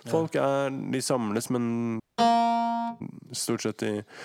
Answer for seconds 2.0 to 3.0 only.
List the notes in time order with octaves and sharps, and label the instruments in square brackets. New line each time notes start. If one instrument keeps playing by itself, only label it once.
[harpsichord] A#3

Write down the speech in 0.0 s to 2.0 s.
Folk er, de samles, men